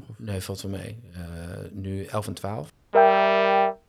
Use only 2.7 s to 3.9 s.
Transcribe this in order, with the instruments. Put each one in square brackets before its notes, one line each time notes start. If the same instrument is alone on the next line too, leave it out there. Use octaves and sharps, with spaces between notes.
[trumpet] G3 [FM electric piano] A#4 E5 G5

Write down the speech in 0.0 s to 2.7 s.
Of- Nee, valt wel mee. Eh, nu 11 en 12.